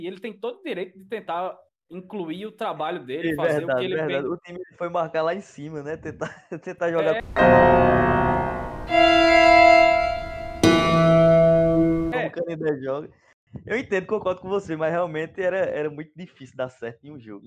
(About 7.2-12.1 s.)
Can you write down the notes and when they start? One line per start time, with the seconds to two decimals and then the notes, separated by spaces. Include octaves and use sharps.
7.36 D#1 B1 C5 D#5 F5 A#6
8.90 E4 F5
10.63 E3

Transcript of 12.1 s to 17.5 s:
como o Canindé joga. Eu entendo, concordo com você, mas realmente era, era muito difícil dar certo em um jogo.